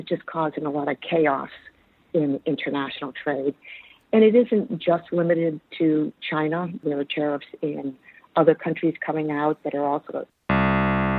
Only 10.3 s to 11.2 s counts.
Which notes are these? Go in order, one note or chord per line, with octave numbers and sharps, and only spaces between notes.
C2